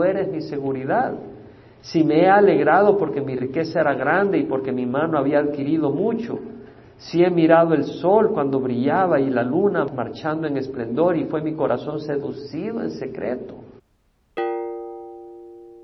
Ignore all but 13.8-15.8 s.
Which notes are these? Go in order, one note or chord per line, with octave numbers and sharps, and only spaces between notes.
F4 A#4 D5 G5